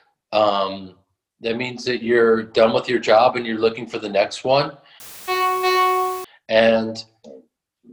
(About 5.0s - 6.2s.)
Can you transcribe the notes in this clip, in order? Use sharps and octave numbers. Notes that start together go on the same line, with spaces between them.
F#4
F#4